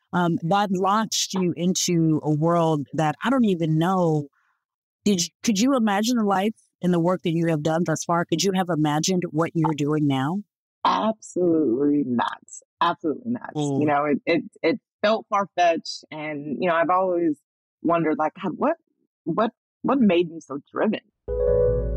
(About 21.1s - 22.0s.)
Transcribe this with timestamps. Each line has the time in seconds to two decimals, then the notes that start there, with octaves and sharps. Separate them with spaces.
21.28 A1 G#4 B4
21.40 C#5
21.47 A1 B4 D5
21.67 B2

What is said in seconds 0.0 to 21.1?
um, that launched you into a world that I don't even know. Did you, could you imagine the life and the work that you have done thus far? Could you have imagined what you're doing now? Absolutely not. Absolutely not. Mm. You know, it, it, it felt far fetched. And, you know, I've always wondered, like, God, what, what, what made me so driven?